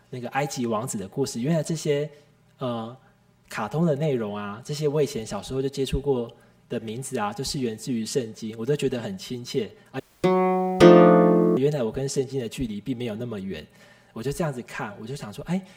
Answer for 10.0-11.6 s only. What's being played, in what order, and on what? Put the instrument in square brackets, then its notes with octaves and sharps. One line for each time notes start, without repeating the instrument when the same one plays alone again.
[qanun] F#3
F3 A3 D4 D#4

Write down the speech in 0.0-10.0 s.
那个埃及王子的故事。原来这些呃卡通的内容啊，这些我以前小时候就接触过的名字啊，就是源自于圣经，我都觉得很亲切啊。